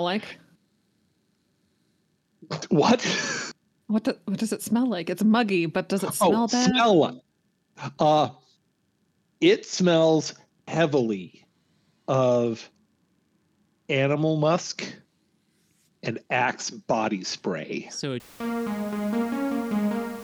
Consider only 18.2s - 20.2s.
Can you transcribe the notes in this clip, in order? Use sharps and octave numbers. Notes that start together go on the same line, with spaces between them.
A#3
G#3
G#3
A#3
C#4
A#3
G#3
A#3